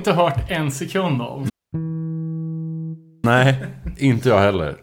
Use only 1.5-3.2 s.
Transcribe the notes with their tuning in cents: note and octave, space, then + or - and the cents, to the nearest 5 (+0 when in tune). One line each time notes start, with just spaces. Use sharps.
E3 -35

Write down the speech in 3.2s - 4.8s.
Nej, inte jag heller.